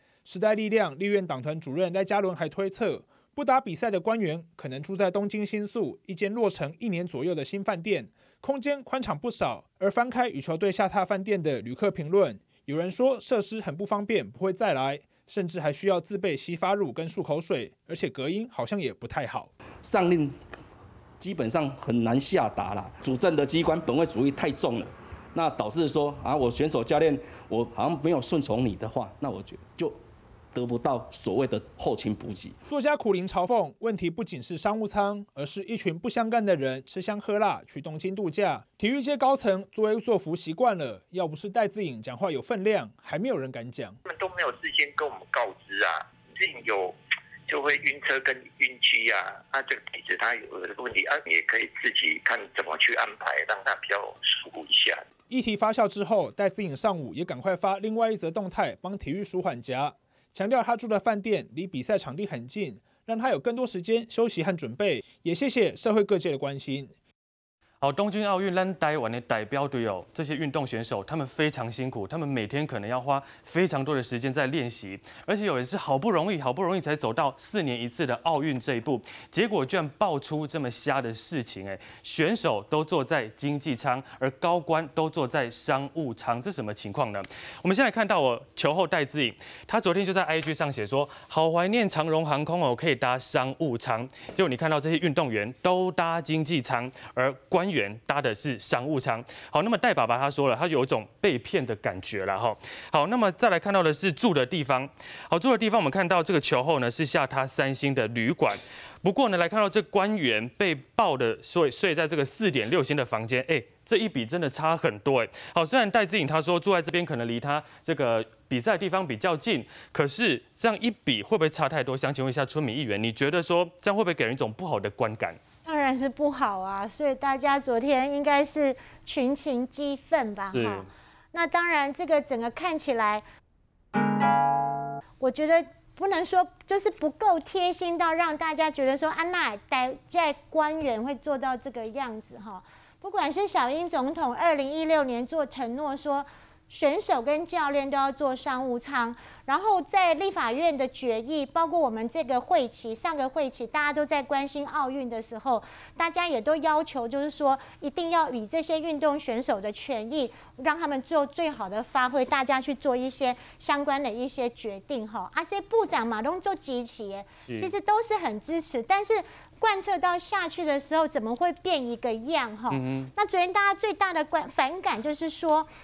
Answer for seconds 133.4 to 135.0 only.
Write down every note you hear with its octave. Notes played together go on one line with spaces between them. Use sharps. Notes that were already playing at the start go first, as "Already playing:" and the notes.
D3 G#3 B3 A#4
D5 F5 G#5 A5 B5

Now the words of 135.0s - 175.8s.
我觉得不能说就是不够贴心到让大家觉得说安娜待在官员会做到这个样子哈。不管是小英总统二零一六年做承诺说。选手跟教练都要坐商务舱，然后在立法院的决议，包括我们这个会期，上个会期大家都在关心奥运的时候，大家也都要求，就是说一定要以这些运动选手的权益，让他们做最好的发挥，大家去做一些相关的一些决定哈。啊，这部长马东做集齐，其实都是很支持，但是。贯彻到下去的时候，怎么会变一个样哈？那昨天大家最大的观反感就是说，